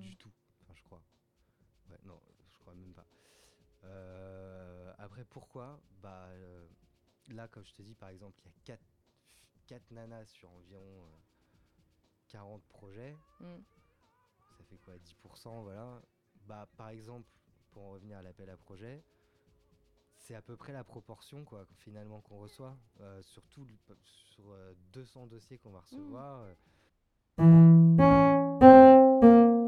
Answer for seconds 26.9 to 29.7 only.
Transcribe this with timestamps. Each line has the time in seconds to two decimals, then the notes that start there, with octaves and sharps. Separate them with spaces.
27.39 E3
28.00 C#4
28.62 C4
29.22 A#3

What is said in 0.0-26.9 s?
du tout. Enfin, je crois. Ouais, non, je crois même pas. Euh, après, pourquoi? Bah euh, là, comme je te dis, par exemple, il y a 4 quatre nanas sur environ euh, 40 projets. Mm. Ça fait quoi? 10% voilà. Bah par exemple, pour en revenir à l'appel à projet, c'est à peu près la proportion quoi finalement qu'on reçoit. Euh, sur tout le- sur euh, 200 dossiers qu'on va recevoir, euh,